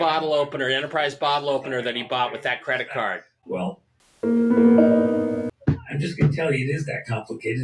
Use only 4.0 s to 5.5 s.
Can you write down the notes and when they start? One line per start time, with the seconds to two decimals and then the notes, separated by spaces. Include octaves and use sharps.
4.23 A#3
4.50 B3
4.57 A#3
4.64 B3
4.78 D#4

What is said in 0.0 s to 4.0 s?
bottle opener, Enterprise bottle opener that he bought with that credit card. Well,